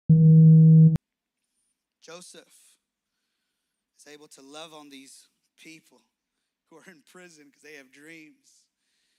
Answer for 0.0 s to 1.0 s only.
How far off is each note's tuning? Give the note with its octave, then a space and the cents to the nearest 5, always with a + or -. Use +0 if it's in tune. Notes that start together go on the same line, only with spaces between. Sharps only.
D#3 +45